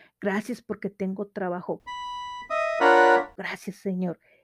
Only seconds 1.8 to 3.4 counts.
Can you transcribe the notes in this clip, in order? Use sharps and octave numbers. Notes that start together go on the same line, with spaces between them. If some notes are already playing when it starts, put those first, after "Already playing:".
B5
D#5 E5 D#6
D4 F4 A#4 C#5 F#5 B5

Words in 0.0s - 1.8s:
Gracias porque tengo trabajo.